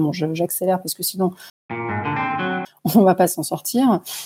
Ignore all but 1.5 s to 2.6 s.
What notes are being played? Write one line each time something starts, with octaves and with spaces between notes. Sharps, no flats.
A#2
G#2
D3
C4
F#3